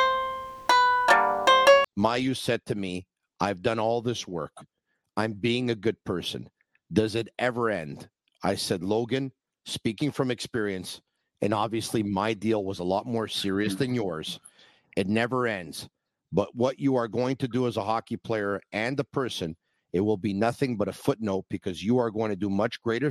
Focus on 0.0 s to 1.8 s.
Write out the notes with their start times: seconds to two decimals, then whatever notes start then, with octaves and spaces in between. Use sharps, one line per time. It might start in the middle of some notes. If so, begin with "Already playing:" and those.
Already playing: A#3 C5
0.69 B4
1.08 D3 G3 A#3
1.47 C5
1.67 C#5